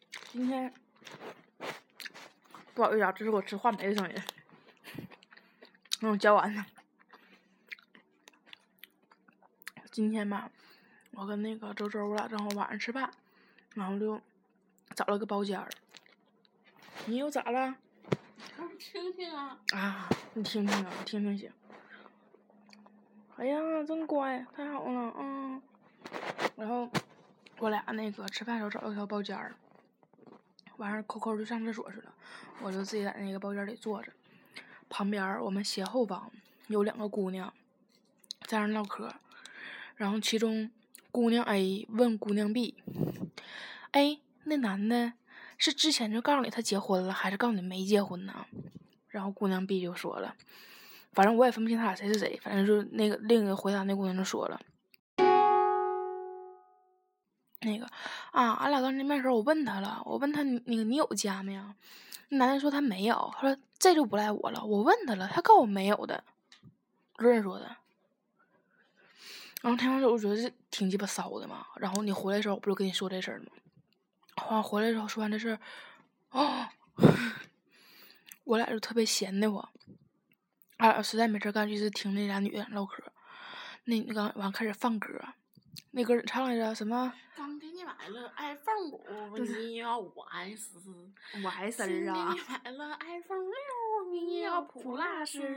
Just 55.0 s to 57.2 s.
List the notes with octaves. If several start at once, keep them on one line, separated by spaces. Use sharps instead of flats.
F#4 G#4